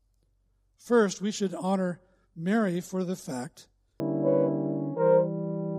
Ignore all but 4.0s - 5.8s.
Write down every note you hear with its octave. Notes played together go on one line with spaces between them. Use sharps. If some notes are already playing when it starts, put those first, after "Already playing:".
Already playing: D3 G3 A#3 C#4 E4
B4 C#5
E3 G3 A#4 C5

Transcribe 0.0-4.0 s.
First, we should honor Mary for the fact